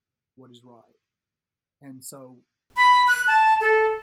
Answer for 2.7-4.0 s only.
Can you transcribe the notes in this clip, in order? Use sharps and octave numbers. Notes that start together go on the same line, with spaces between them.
B5
F#6
A5
A4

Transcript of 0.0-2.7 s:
what is right. And so